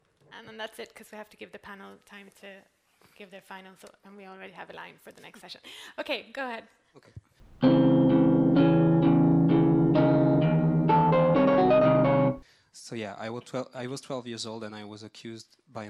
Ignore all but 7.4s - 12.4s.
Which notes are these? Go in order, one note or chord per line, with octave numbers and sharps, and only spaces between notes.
C#2 C#3 E3 C4
C#2 C#3 E3
E2 C#3 E3 C#4
E2 C#3 E3
D#2 C#3 E3
D#2 C#3 E3 D#4
E2 D#3
E2 D#3 A4
C5
C2 C3 D#3 C#5
C#5
F#4
D#5
C2 C3 D#3 D#5
C#5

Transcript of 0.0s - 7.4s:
and then that's it because we have to give the panel time to give their final thought, and we already have a line for the next session. Okay, go ahead. Okay.